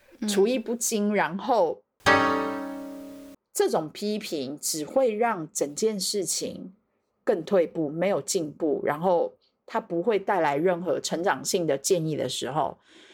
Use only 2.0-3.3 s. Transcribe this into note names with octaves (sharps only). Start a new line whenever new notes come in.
G3 C#4 D#4 A4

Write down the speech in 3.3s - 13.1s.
这种批评只会让整件事情更退步，没有进步，然后他不会带来任何成长性的建议的时候，